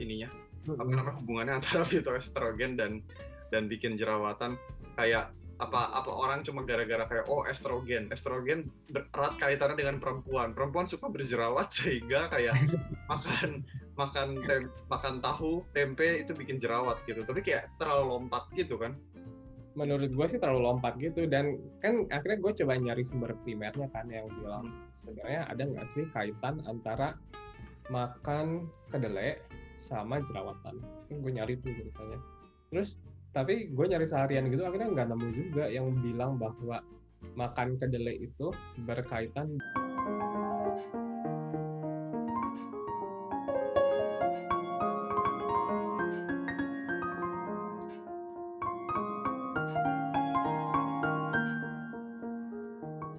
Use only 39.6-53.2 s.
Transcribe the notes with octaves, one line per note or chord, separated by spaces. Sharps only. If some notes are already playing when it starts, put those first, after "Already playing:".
Already playing: G6
C4 C#6
C6
G#3
G#5
G#3
G5
F5
D#5
G4 F5
A#3
D#3
D#3
D#4
A#3
A#5
C6
C#4 C#6
G#4
A#5
G3
C#4 G#5
C#5
C5
G#4
C#5
G#4
D#5
F3 F5
F3 C#6
G#3 D#6
G#4 C#6
C6
C#6
G#4
A#5
C6
G#3
F3 G6
C#4 G#6
A#6
C#4 G#6
F3 G6
D#6
C#6
F3 C6
A#5
G#3
F4
F4
F4
C#6
F4 C6
D#6
G#3 C#6
C4 C#6
D#3 F6
F5
C#4 G5
C#4 G#5
C6
D#3 A#5
C#4 C#6
D#3 F6
A#3 G6
A#3
A#3
A#3
G#4
D#3
C#6